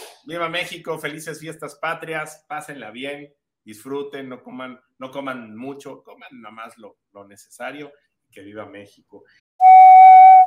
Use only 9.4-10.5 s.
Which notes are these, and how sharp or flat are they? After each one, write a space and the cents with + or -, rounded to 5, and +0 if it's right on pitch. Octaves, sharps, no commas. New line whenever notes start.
F#5 +25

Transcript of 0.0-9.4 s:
viva México, felices fiestas patrias, pásenla bien, disfruten, no coman, no coman mucho, coman nada más lo, lo necesario, que viva México.